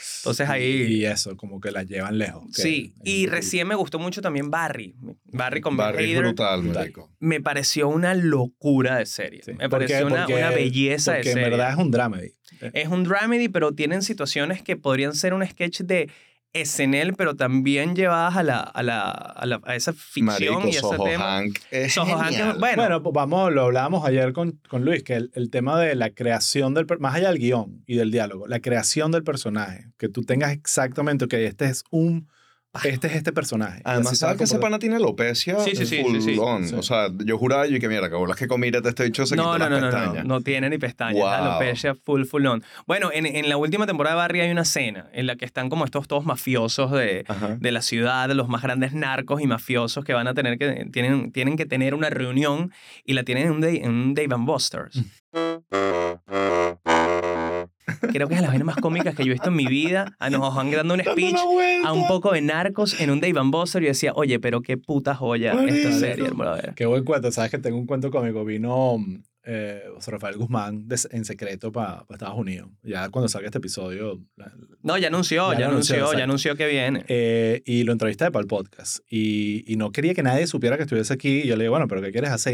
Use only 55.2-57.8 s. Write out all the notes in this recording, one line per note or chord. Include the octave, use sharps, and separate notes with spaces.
E3
G2
F2
G2
F2
E2
F2
F2
E2
F2